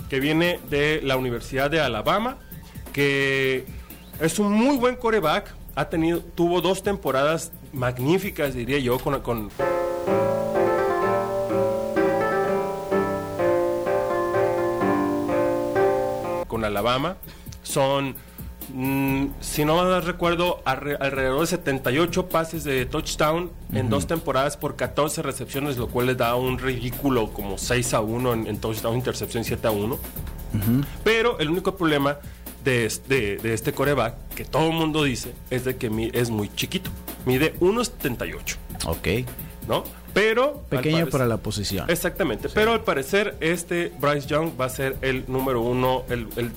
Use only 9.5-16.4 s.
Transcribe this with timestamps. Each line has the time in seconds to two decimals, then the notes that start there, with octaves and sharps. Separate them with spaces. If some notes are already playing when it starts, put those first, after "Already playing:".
9.59 C#3 F3 A4
10.07 A2 E3 G3
10.55 A#2 F3 G4
10.66 A4
10.78 G4
10.90 F4
11.02 A#2 G3 A4
11.49 A2 G3
11.96 A2 E3 G3 G4
12.09 G4
12.20 A4
12.32 G4
12.44 C#3 G3
12.91 G2 E3 G3 A4
13.39 A#2 F3
13.86 A#2 F3 G4
14.10 F4
14.33 A#2 F3 G4
14.58 F4
14.81 G2 D3 G3 F4
15.28 A#2 F3
15.75 A#2 F3 G4
16.24 F3